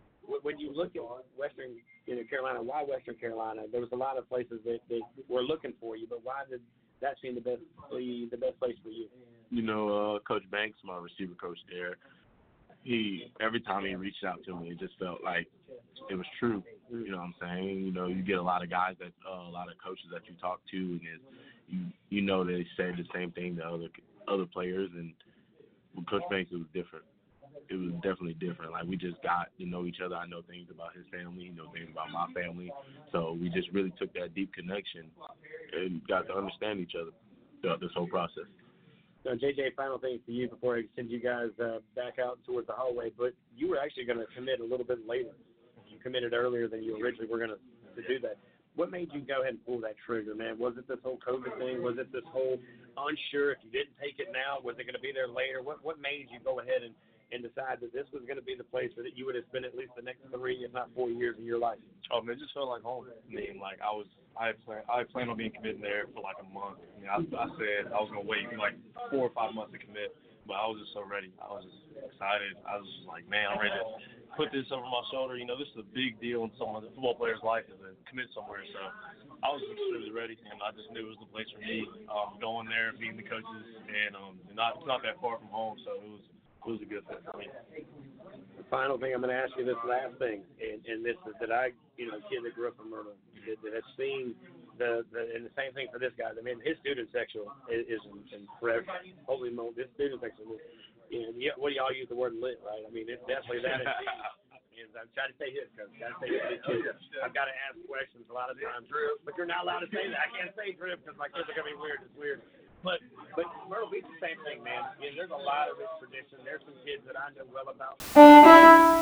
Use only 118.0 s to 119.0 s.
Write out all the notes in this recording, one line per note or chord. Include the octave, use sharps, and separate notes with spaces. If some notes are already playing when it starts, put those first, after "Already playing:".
D4
E4